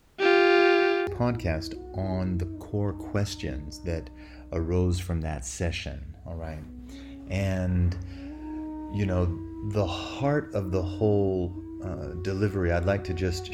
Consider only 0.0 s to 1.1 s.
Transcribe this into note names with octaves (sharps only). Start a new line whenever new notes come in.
F4 G4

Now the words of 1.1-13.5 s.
podcast on the core questions that arose from that session. All right. And, you know, the heart of the whole uh, delivery I'd like to just